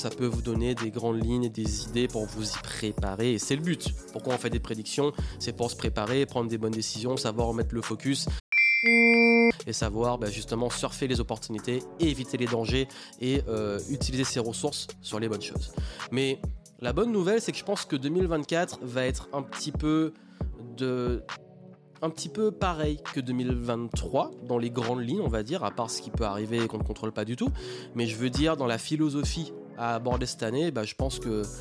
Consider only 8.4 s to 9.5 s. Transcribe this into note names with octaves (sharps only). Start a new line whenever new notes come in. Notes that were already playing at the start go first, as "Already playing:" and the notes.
D7
C7
A#3 C7
D7